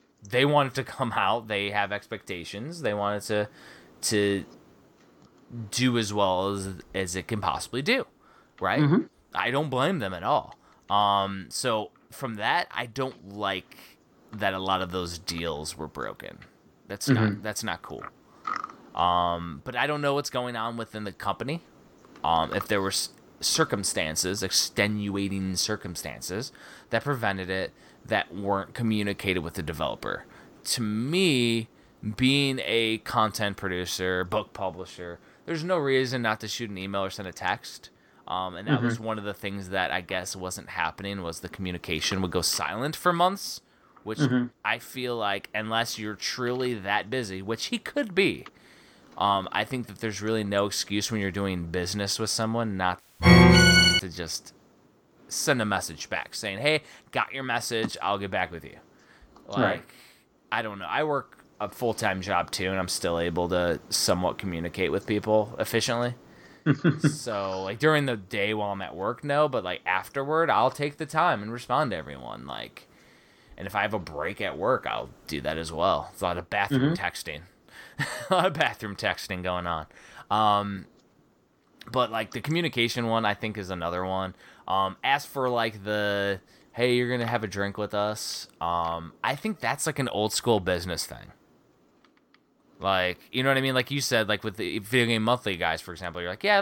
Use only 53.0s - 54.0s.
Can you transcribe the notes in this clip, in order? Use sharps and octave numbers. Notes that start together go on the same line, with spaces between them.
E2 G2 B2 F3 C#6
F#6 C#7